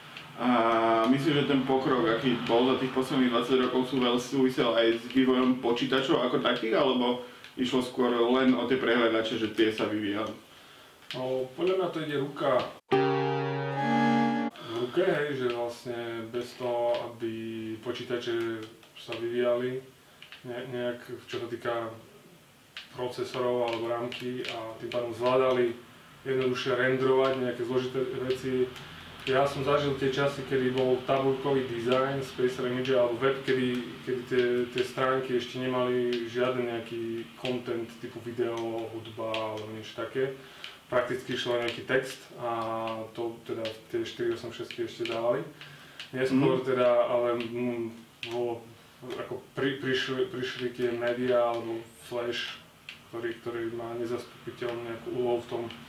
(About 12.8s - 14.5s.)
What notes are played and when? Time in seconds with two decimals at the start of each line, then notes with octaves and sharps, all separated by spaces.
12.92 C#3 G4 A#4
13.76 A#3 D4 G#5